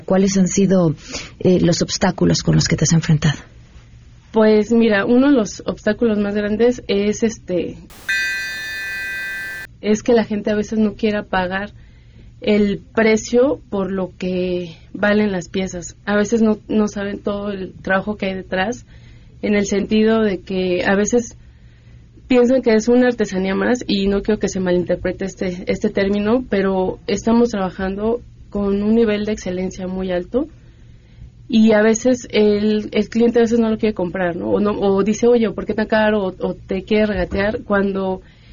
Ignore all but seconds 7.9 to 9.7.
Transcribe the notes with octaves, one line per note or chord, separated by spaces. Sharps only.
G6 A6 B6 D#7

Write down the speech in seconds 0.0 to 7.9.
¿cuáles han sido eh, los obstáculos con los que te has enfrentado? Pues mira, uno de los obstáculos más grandes es este